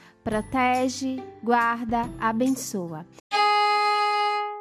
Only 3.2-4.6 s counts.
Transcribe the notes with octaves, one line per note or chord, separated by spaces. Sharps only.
G#4